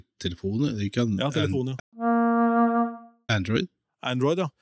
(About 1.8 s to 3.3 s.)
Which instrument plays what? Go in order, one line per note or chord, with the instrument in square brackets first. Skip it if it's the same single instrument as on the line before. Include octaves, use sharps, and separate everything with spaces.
[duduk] A#3